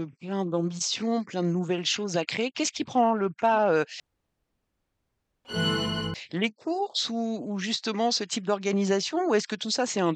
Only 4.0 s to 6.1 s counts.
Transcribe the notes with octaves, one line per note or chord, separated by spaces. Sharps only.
G1 E3 A3 C6 F#6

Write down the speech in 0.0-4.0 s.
plein d'ambitions, plein de nouvelles choses à créer. Qu'est-ce qui prend le pas,